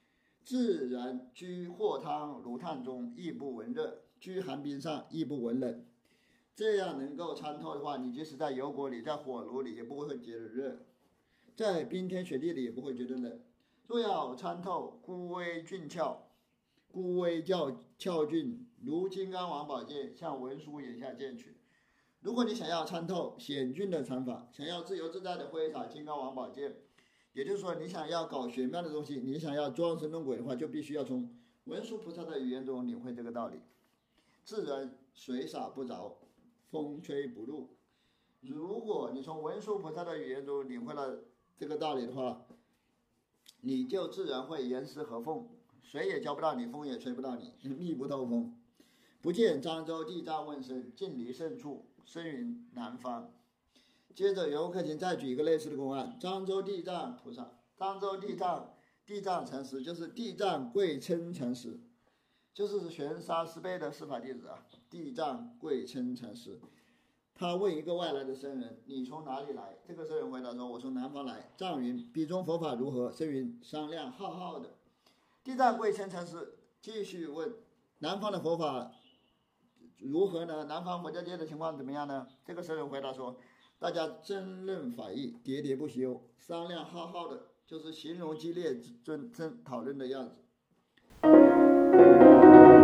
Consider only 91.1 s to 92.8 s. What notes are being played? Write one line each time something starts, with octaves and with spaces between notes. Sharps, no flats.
D#4
C#4 F4
F#4
C#4 F4
C4 D#4
D#4 F#4
D#4 F#4
D#4 F#4
D#4 F#4